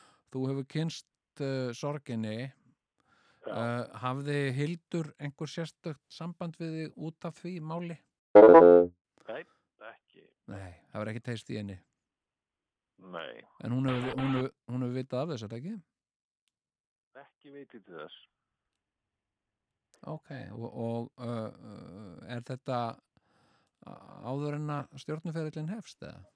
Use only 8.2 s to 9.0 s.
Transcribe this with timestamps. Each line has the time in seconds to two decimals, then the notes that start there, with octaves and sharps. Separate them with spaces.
8.35 G#2
8.41 A2
8.48 F2
8.54 E3
8.60 F2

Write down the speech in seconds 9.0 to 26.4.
nei, ekki, Nei, það var ekki teist í henni. Nei, en hún hefur, hún hefur vitað af þess, er það ekki? Ekki veit ég til þess. Ok, og, og uh, er þetta áður en að stjórnuferillin hefst eða?